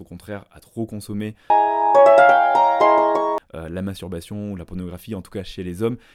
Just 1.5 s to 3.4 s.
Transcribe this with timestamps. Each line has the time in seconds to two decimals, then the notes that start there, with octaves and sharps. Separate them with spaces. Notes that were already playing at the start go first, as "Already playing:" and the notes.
Already playing: G#3 E4 G#5 A#5
1.95 C#5
2.06 E5
2.18 F5
2.29 G5
2.55 A#5
2.80 G#3 E4 C6
2.98 C#6
3.15 C#6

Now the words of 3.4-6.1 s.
euh, la masturbation ou la pornographie, en tout cas chez les hommes,